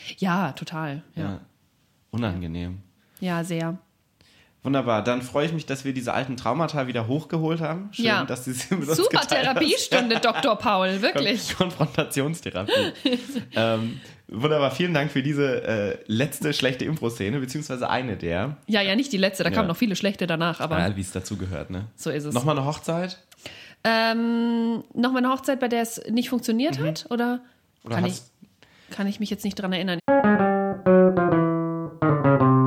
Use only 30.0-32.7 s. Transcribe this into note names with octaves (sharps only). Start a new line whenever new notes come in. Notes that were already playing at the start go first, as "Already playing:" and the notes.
C#4
G#3
G3
F#3
F3
E3
D#3
D3
C#3
C3